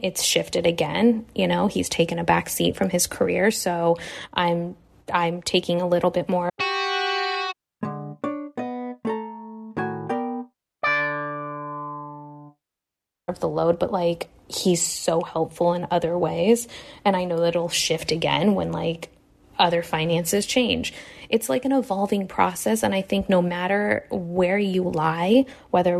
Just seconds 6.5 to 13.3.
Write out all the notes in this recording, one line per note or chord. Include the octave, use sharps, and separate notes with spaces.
F#4 G4
D3 G#3
D4 C#5
B3 D#5
A3 A4 A#5
A2 D#3 F#4 G#5
B3 A#4 D5 G5
D3 D5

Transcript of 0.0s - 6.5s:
it's shifted again. You know, he's taken a back seat from his career. So I'm I'm taking a little bit more